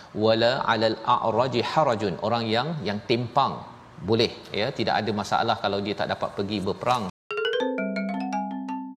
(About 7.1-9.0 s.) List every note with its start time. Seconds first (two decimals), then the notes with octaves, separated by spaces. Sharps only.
7.31 G#4
7.37 A4
7.45 A#4
7.53 B4
7.60 C4 C5
7.78 G3
7.96 G3 E5
8.09 F5
8.14 C4
8.20 F#5
8.32 G3 G#5
8.51 C4
8.68 C4 A5